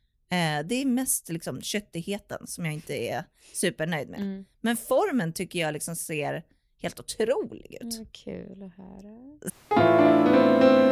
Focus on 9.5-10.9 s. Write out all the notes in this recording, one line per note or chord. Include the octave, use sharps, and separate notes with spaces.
G#4
A2 E3 A3 F4
D4
E4
B3
C4
C4